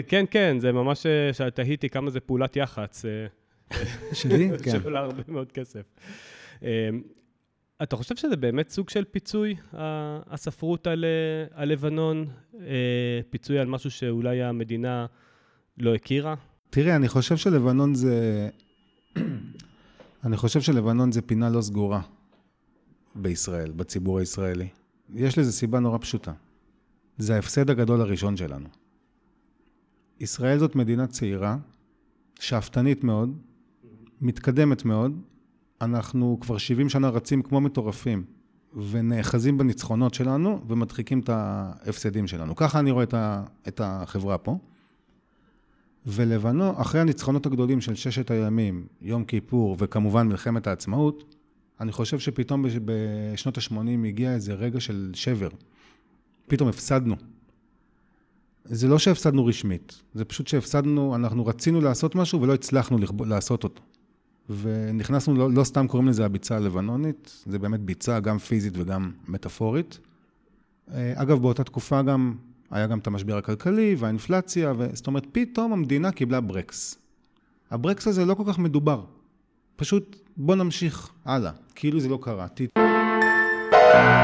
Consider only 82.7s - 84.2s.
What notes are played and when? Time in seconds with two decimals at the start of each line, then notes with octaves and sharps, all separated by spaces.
82.76 A3 F4 A4
83.22 A6
83.72 A4 B4 D#5 F5 F#5 C6
83.90 B1 F#6